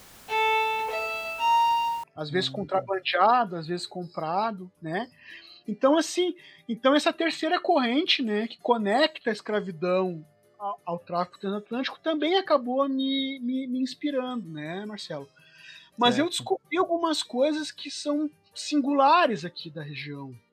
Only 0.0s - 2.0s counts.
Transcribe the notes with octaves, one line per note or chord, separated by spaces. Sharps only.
A4
E5
A#5